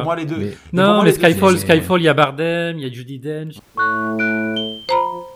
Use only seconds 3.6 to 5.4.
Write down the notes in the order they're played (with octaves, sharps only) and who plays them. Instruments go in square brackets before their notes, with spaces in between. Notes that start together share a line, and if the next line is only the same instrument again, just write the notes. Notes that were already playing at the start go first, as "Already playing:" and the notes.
[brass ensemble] A2 A3 [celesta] C#6 F#6
[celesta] F#6 D7
G7
[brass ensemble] F3 [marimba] C5 A#5 B5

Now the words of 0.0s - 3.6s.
Pour moi, les deux. Non, mais Skyfall, Skyfall, il y a Bardem, il y a Judy Dench.